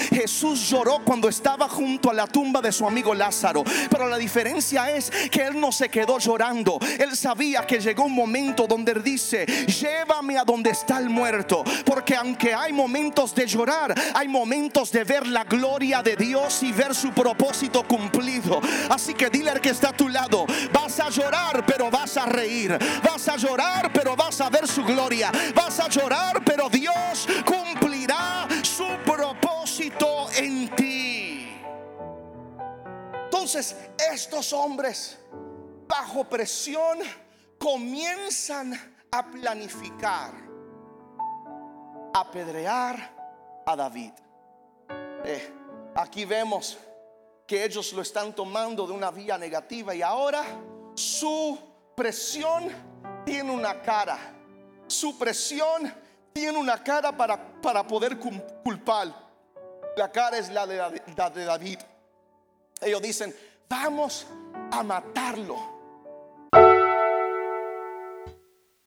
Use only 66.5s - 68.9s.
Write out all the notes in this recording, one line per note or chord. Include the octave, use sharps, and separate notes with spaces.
F#4 A4 E5 F#5 E6